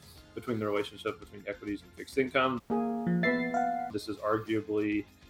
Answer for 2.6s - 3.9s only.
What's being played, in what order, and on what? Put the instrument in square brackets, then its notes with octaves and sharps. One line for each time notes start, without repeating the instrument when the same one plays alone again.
[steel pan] A#3 G#4 G#5
[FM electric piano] F3
[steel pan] B3 B4 E5 [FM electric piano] A6 C7
[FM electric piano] F5 F#5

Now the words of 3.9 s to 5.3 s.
This is arguably